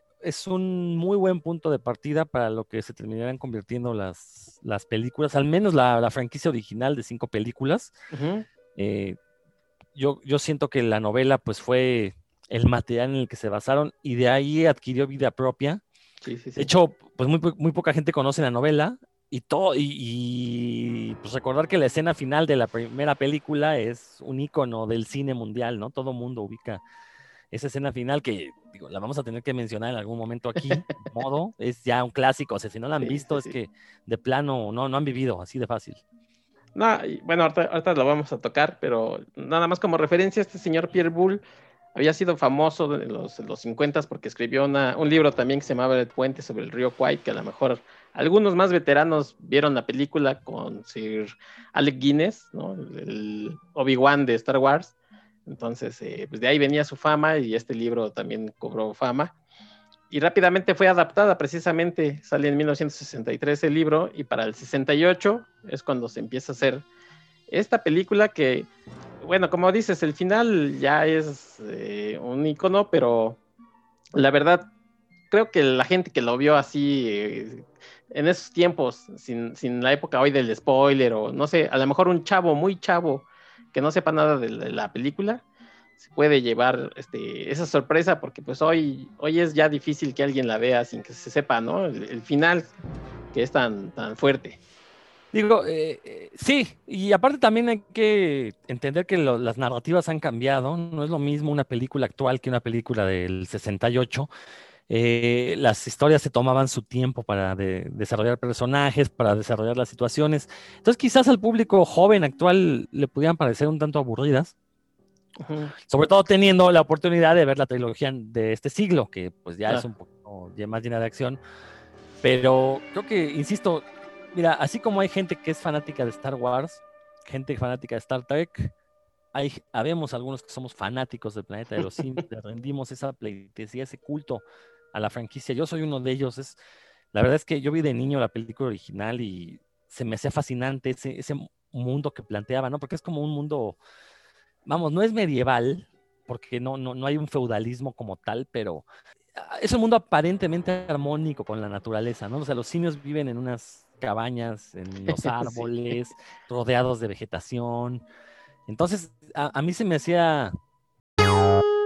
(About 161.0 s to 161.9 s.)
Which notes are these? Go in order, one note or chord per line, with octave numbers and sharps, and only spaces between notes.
G2 G#4